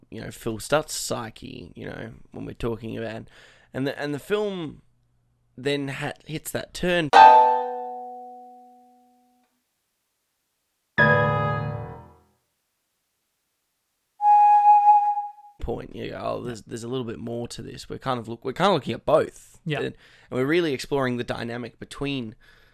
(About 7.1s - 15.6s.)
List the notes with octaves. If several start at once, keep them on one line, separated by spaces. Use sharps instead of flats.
B3 D#5 G5 A5
E1 A2 D3 G#4 B4 D5 G#6
G#5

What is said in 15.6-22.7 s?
point. You go, oh, there's there's a little bit more to this. We're kind of look we're kind of looking at both, Yeah. and, and we're really exploring the dynamic between